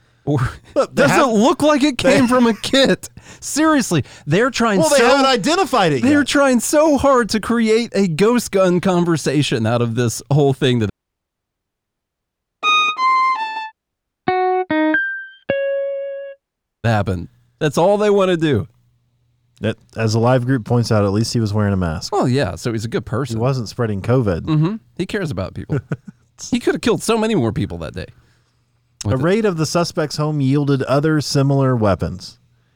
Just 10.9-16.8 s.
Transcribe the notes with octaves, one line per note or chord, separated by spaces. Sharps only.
D#6
C6
A5
F#4
D#4
G6
C#5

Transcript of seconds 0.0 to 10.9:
Or Look, they doesn't have- look like it came from a kit. Seriously, they're trying Well, they so haven't identified it they're yet. trying so hard to create a ghost gun conversation out of this whole thing that